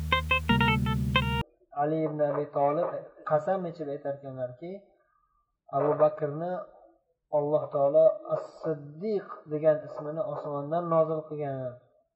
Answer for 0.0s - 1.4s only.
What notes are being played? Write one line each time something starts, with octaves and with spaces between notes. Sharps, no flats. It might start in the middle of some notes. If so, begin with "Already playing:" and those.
Already playing: D#2 D#3
C5
C5
D2 C3 G3 A#3 A#4
A#4
A4
A4
C5
A#4